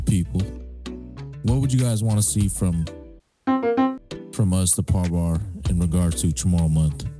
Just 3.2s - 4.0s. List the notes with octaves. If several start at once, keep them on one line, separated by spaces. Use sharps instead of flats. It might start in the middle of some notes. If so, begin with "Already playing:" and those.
C4
A#3
C4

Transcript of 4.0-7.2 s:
from us, the Par Bar, in regard to Chamorro month?